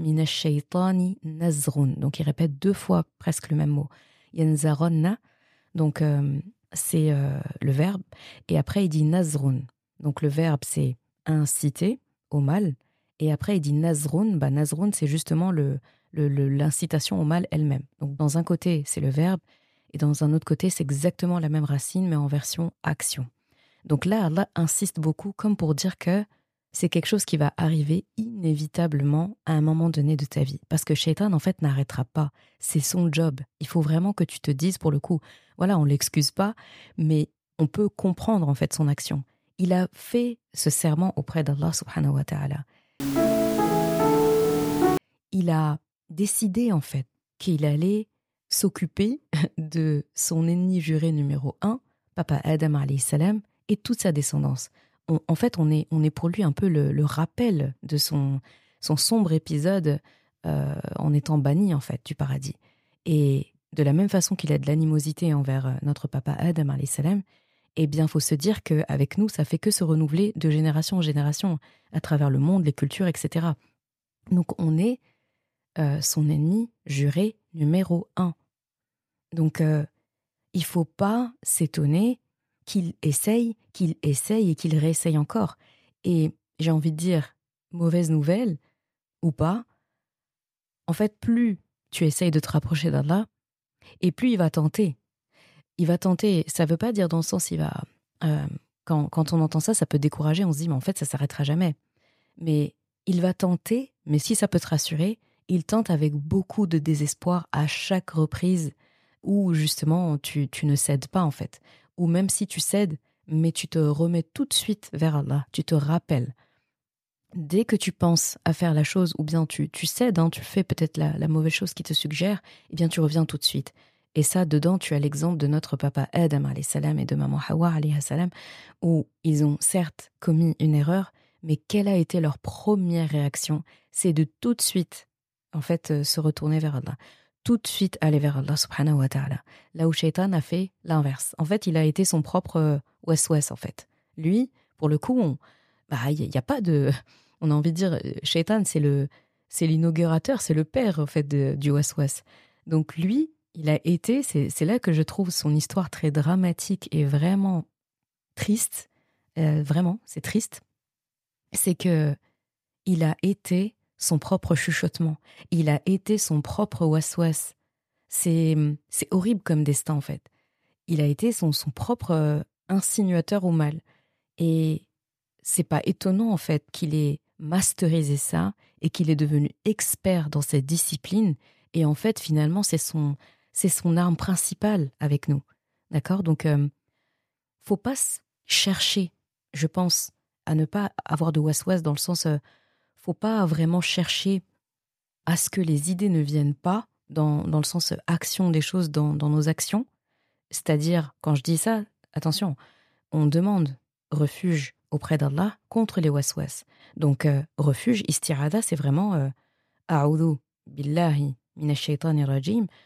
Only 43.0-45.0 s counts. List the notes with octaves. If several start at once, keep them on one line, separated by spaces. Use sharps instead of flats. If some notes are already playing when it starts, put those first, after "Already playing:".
Already playing: C#3
A3 E4
E3 G#4
D2 A4
E1
D3 F#4